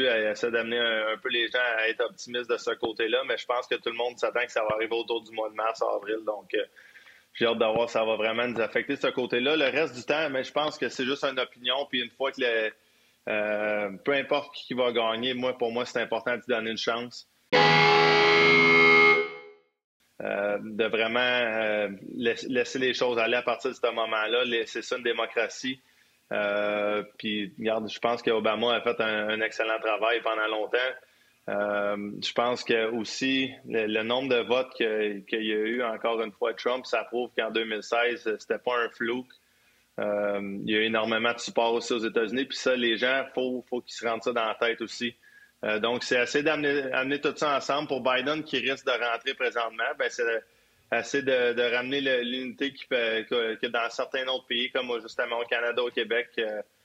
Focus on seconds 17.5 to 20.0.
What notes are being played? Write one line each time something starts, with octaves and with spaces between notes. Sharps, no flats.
G#4 B4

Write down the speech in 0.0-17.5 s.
Il essaie d'amener un, peu les gens à être optimistes de ce côté-là, mais je pense que tout le monde s'attend que ça va arriver autour du mois de mars, avril. Donc, j'ai hâte d'avoir ça va vraiment nous affecter ce côté-là. Le reste du temps, mais je pense que c'est juste une opinion. Puis une fois que le, euh, peu importe qui va gagner, moi pour moi c'est important de donner une chance,